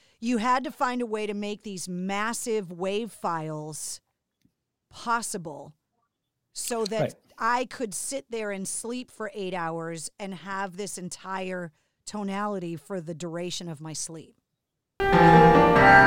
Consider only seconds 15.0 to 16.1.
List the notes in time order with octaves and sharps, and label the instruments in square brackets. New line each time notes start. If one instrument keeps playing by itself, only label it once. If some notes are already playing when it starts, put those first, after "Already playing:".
Already playing: [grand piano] G4
[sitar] E3 [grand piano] F3
[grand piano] A#3
D4
[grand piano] C3 [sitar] G3